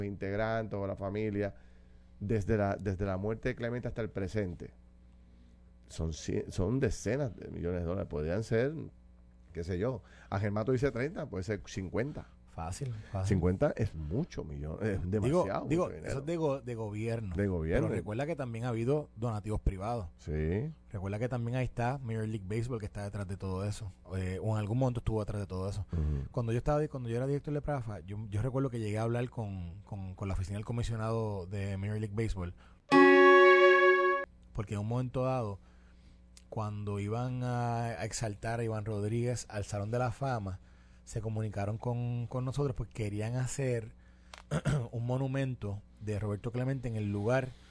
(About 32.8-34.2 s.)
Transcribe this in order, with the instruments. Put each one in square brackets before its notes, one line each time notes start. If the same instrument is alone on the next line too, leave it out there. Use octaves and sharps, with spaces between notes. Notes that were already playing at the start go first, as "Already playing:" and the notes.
[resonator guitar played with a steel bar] C#4 [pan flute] F#4 [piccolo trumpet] C#5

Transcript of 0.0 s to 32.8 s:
integrantes o la familia desde la, desde la muerte de Clemente hasta el presente? Son, cien- son decenas de millones de dólares. Podrían ser, qué sé yo. Ángel Mato dice 30, puede ser 50. Fácil, fácil. 50 es mucho millón, es Digo, demasiado. digo dinero. eso es de, go- de gobierno. De gobierno. Pero recuerda que también ha habido donativos privados. Sí. Recuerda que también ahí está Major League Baseball que está detrás de todo eso. Eh, o en algún momento estuvo detrás de todo eso. Cuando yo estaba cuando yo era director de Prafa, yo, yo recuerdo que llegué a hablar con, con, con la oficina del comisionado de Major League Baseball,